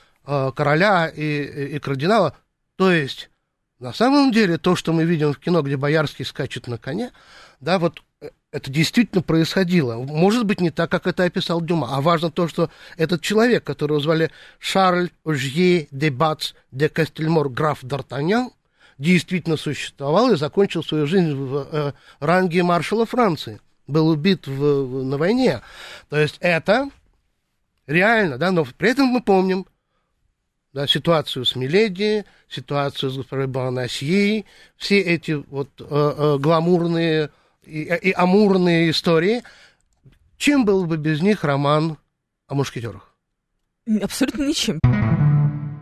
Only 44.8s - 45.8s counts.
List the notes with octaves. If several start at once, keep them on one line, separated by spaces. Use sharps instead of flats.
B2
G#3
A2
E3
D3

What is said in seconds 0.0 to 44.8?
э, короля и, и, и кардинала. То есть, на самом деле, то, что мы видим в кино, где Боярский скачет на коне, да, вот э, это действительно происходило. Может быть, не так, как это описал Дюма. А важно то, что этот человек, которого звали Шарль Ожье де Бац де Кастельмор, граф Д'Артаньян, действительно существовал и закончил свою жизнь в э, ранге маршала Франции. Был убит в, в, на войне. То есть это реально, да, но при этом мы помним да, ситуацию с Миледи, ситуацию с госпожой Бонасье, все эти вот э, э, гламурные и, и амурные истории. Чем был бы без них роман о мушкетерах? Абсолютно ничем.